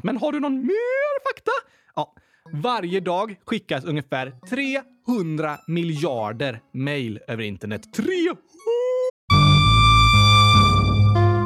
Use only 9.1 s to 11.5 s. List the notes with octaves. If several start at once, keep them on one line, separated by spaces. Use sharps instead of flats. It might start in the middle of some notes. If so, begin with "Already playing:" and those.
F#1 G2 D3 D6
A1
G#2
B1 G2 G#3
G#2
F4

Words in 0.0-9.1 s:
Men har du någon mer fakta? Ja, varje dag skickas ungefär 300 miljarder mejl över internet. 300